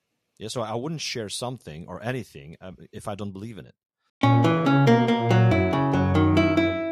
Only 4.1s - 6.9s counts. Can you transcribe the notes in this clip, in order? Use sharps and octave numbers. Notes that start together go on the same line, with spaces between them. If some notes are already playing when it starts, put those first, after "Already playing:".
A#2 C#4
E3
C#3
C#4
B2 A#3
A#3
A#2
F#3
F#2 E4
C#3
F#2 F#3
D#3
E4
E4